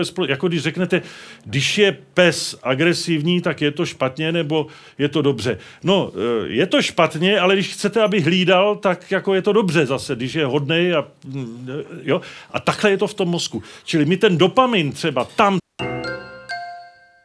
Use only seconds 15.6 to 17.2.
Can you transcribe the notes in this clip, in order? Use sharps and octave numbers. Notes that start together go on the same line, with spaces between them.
C2 B2 C7 E7 F7
C5 F6 G6
F5 G6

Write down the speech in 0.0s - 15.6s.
spolu, jako když řeknete, když je pes agresivní, tak je to špatně nebo je to dobře. No, e, je to špatně, ale když chcete, aby hlídal, tak jako je to dobře zase, když je hodný a mm, jo. A takhle je to v tom mozku. Čili my ten dopamin třeba tam,